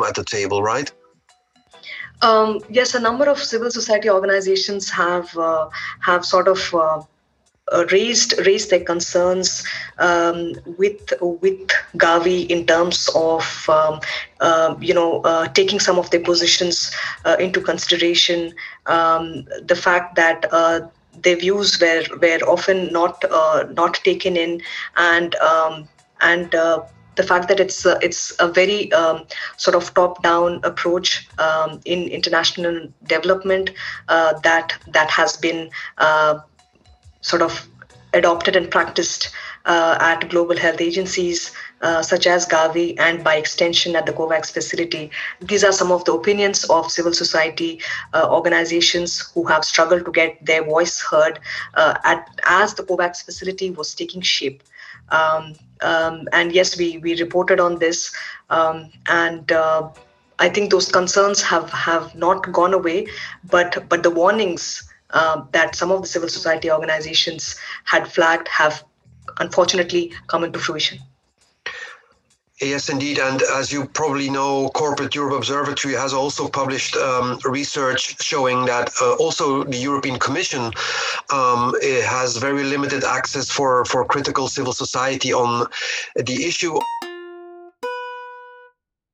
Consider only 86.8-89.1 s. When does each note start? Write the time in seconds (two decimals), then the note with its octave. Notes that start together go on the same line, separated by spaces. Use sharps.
86.81 A#5
87.02 F4
87.83 B4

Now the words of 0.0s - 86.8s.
at the table, right? Um, yes, a number of civil society organizations have uh, have sort of uh, raised raised their concerns um, with with Gavi in terms of um, uh, you know uh, taking some of their positions uh, into consideration. Um, the fact that uh, their views were were often not uh, not taken in, and um, and the fact that it's uh, it's a very um, sort of top-down approach um, in international development uh, that that has been uh, sort of adopted and practiced uh, at global health agencies uh, such as Gavi and by extension at the COVAX facility. These are some of the opinions of civil society uh, organizations who have struggled to get their voice heard uh, at, as the COVAX facility was taking shape. Um, um, and yes, we, we reported on this um, and uh, I think those concerns have, have not gone away, but but the warnings uh, that some of the civil society organizations had flagged have unfortunately come into fruition. Yes, indeed. And as you probably know, Corporate Europe Observatory has also published um, research showing that uh, also the European Commission um, has very limited access for, for critical civil society on the issue